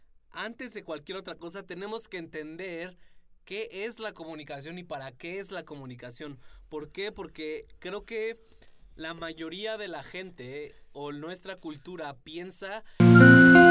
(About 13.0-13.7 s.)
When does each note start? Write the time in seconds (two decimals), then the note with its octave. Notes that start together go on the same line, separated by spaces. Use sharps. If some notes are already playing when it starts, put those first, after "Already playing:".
Already playing: A#2 F3
13.15 F6
13.20 C4 F#6
13.55 F4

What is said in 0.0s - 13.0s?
antes de cualquier otra cosa, tenemos que entender qué es la comunicación y para qué es la comunicación. ¿Por qué? Porque creo que la mayoría de la gente o nuestra cultura piensa